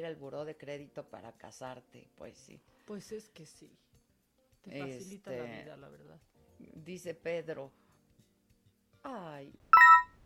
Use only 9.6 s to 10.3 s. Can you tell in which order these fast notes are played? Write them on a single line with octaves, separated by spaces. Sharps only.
E6 B5 A#6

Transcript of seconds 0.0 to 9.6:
el buró de crédito para casarte. Pues sí. Pues es que sí. Te facilita la Este, vida, la verdad. Dice Pedro, ay,